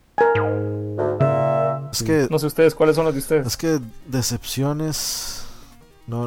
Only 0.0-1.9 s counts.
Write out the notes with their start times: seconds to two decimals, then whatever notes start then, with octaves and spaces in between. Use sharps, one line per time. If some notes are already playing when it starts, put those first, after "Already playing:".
0.18 A#4 G#5
0.35 G#2
0.98 D2
1.20 A#2 C#3 E5